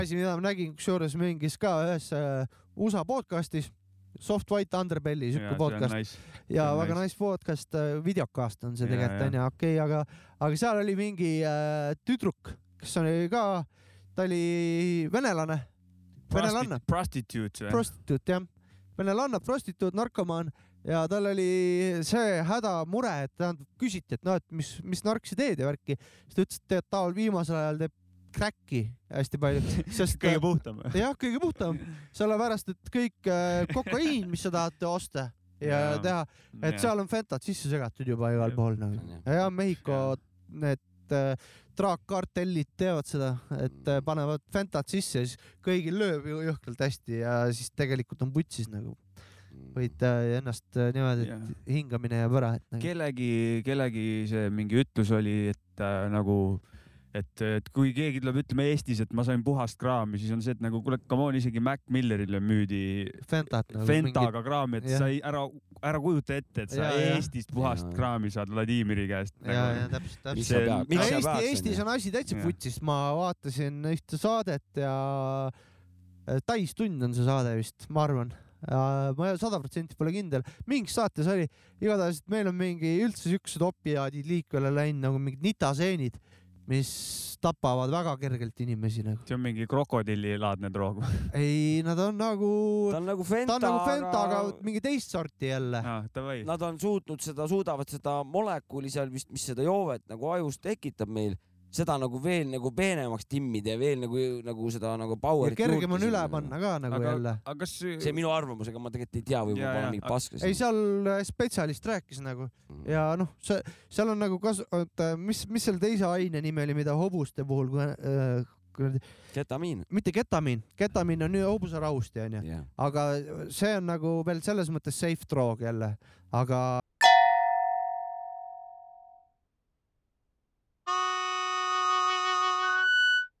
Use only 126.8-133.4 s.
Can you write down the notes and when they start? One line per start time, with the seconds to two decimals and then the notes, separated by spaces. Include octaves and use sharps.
127.01 F5 F#5 A#5 A6
130.88 F#4 D#6
132.63 F#6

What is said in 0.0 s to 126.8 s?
asi, mida ma nägin kusjuures mingis ka ühes äh, USA podcast'is, Soft White Underbelly, siuke podcast nice. ja väga nice. nice podcast, videokast on see tegelikult ja. onju, okei, aga, aga seal oli mingi äh, tüdruk, kes oli ka, ta oli venelane, venelanna, Prostitute või? prostituut jah, venelanna, prostituut, narkomaan ja tal oli see hädamure, et tähendab, küsiti, et noh, et mis, mis nark sa teed ja värki, siis ta ütles, et ta viimasel ajal teeb crack'i hästi palju, sest kõige puhtam. jah, kõige puhtam, sellepärast et kõik äh, kokaiin, mis sa tahate osta ja Jaa. teha, et seal on fentat sisse segatud juba igal pool nagu. ja Mehhiko need äh, traakkartellid teevad seda, et äh, panevad fentat sisse ja siis kõigil lööb ju jõhkralt hästi ja siis tegelikult on putsis nagu. võid äh, ennast äh, niimoodi, et hingamine jääb ära, et nagu. kellegi, kellegi see mingi ütlus oli, et äh, nagu, et, et kui keegi tuleb ütlema Eestis, et ma sain puhast kraami, siis on see, et nagu kuule, come on, isegi Mac Millerile müüdi fentat nagu. Fentaga kraami, et jah. sa ei, ära, ära kujuta ette, et sa Ja, ja. Eestist puhast Ja. kraami saad Vladimiri käest. ja, ja täpselt, täpselt. Eesti, pead Eestis on asi täitsa putsis, ma vaatasin ühte saadet ja äh, täistund on see saade vist, ma arvan. ma sada protsenti pole kindel, mingis saates oli, igatahes et meil on mingi üldse siuksed opiaadid liikvele läinud nagu mingid nitaseenid, mis tapavad väga kergelt inimesi nagu. see on mingi krokodillilaadne droog. ei, nad on nagu, ta on nagu ta Fenta, on nagu Fenta, aga mingi teist sorti jälle. Davai. Nad on suutnud seda, suudavad seda molekuli seal vist, mis seda joovet nagu ajus tekitab meil, seda nagu veel nagu peenemaks timmida ja veel nagu, nagu seda nagu ja power'it. kergem on üle panna ka nagu aga jälle., aga kas see on minu arvamus, ega ma tegelikult ei tea, võib-olla ja, olen mingi paskas. ei, seal äh, spetsialist rääkis nagu ja noh, see, seal on nagu kasu-, oota, mis, mis selle teise aine nimi oli, mida hobuste puhul, kuradi, ketamiin. mitte ketamiin, ketamiin on ju hobuserahusti onju, jah, aga see on nagu veel selles mõttes safe droog jälle, aga